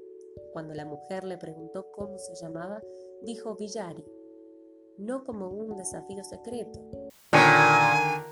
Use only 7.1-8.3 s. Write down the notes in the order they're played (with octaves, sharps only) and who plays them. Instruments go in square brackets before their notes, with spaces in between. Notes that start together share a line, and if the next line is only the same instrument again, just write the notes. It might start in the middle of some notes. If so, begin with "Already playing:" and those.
[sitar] A#2 [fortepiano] D3 D#3 C#5 [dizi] G#5